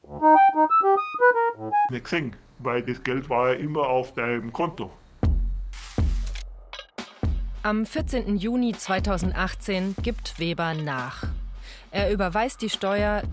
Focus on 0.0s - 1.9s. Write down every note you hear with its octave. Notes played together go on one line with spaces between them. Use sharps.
D2
D#4
G5
D#4
E6
G4
D#6
B4
A#4
A2
G#5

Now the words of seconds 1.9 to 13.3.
nicht gesehen, weil das Geld war ja immer auf deinem Konto. Am 14. Juni 2018 gibt Weber nach. Er überweist die Steuer